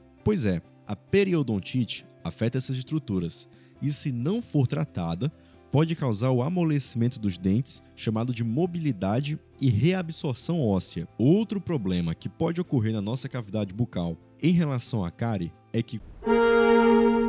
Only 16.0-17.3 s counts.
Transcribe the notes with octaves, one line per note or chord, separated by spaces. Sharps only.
A#3 G#4 A#4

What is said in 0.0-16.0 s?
Pois é, a periodontite afeta essas estruturas e, se não for tratada, pode causar o amolecimento dos dentes, chamado de mobilidade e reabsorção óssea. Outro problema que pode ocorrer na nossa cavidade bucal em relação à cárie é que